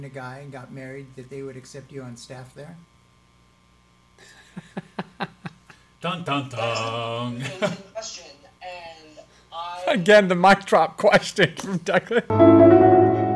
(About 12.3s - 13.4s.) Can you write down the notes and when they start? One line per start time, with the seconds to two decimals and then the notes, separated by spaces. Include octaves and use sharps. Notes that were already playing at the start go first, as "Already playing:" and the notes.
Already playing: G#2 A3 A4
12.39 F#2 E4
12.59 C#4 E4
12.71 F#4
12.81 A2 F#4
12.92 F#4
13.03 G#3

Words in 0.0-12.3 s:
a guy and got married, that they would accept you on staff there? Dun dun dun. Amazing question, and I Again, the mic drop question from Douglas.